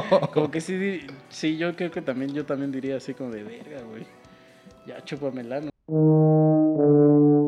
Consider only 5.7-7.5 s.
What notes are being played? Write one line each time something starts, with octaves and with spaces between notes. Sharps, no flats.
D#3
D3